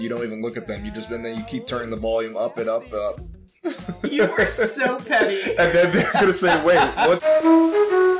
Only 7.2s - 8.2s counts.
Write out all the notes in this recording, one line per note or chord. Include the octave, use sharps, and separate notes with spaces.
D#5
E4
G#4
F#4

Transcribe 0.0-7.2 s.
You don't even look at them. You just and then you keep turning the volume up and up and up. You were so petty. and then they're gonna say, "Wait, what?